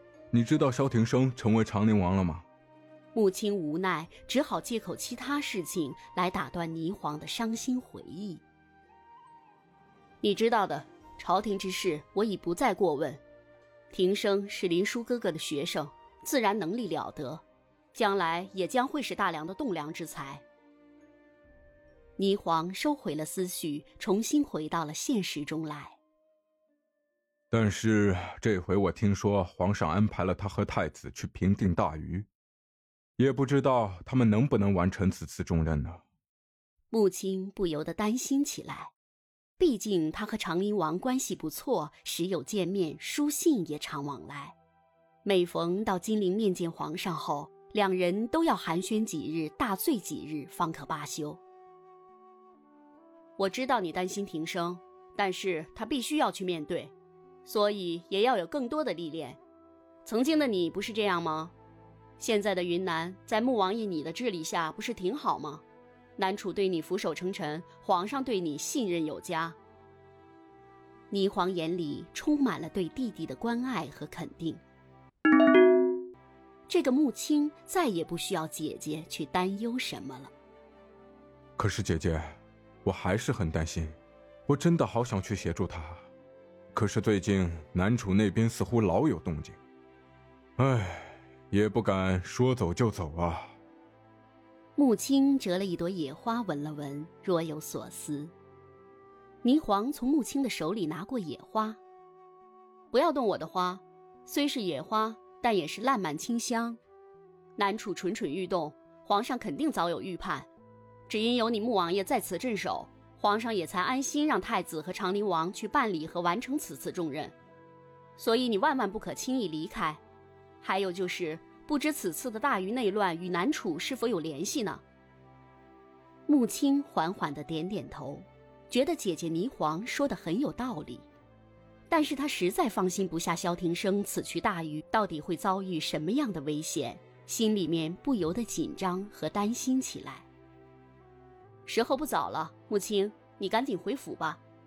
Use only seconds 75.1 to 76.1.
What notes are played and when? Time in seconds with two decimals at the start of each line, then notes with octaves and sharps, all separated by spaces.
75.25 D#4
75.32 C4
75.40 E5
75.47 C4
75.55 F#4